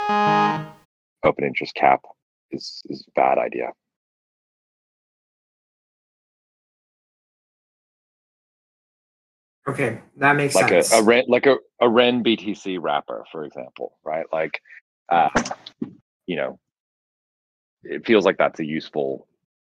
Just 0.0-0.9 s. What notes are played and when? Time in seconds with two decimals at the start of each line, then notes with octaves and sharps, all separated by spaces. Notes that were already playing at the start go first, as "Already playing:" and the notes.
Already playing: G#4
0.09 G#3
0.27 D#3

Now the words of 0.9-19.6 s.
open interest cap is is a bad idea. Okay, that makes like sense. a, a rent like a, a ren btc wrapper for example right like uh, you know it feels like that's a useful